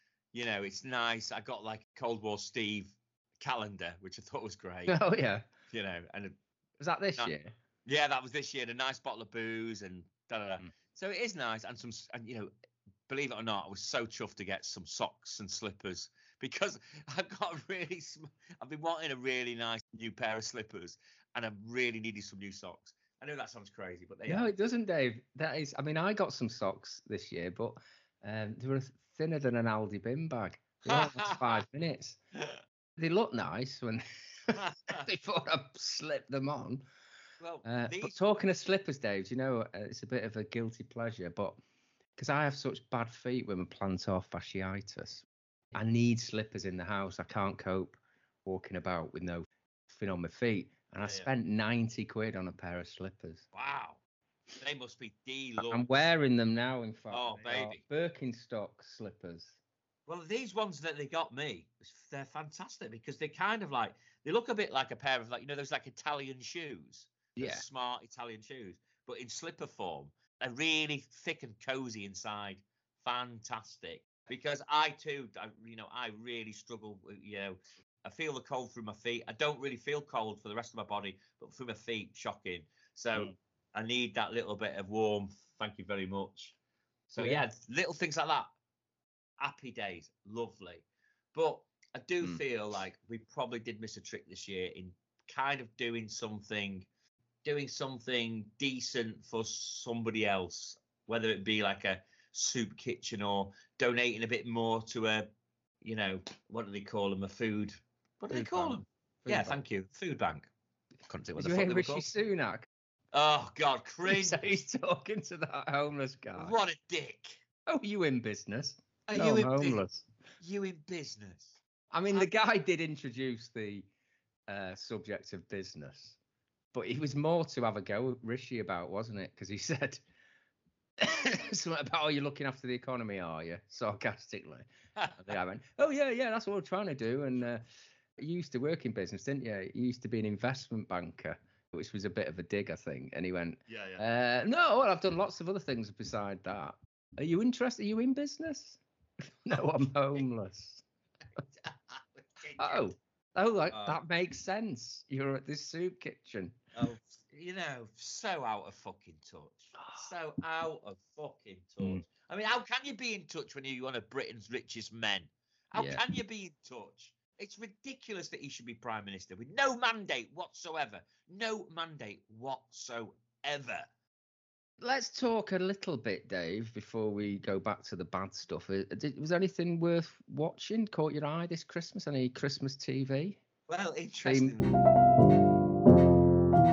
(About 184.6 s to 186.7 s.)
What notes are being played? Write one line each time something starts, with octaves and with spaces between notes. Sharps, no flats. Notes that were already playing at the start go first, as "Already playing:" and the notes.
Already playing: C2 C3 F3
F5
E5
F5
G2 D3 F3
F2 C3 F3
E3 F5